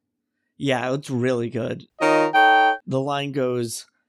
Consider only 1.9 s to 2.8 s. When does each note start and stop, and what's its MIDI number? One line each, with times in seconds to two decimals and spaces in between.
2.01 2.25 51
2.01 2.25 65
2.01 2.25 70
2.01 2.25 73
2.01 2.25 75
2.34 2.71 63
2.34 2.71 69
2.34 2.71 73
2.34 2.71 79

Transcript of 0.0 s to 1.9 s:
Yeah, it's really good.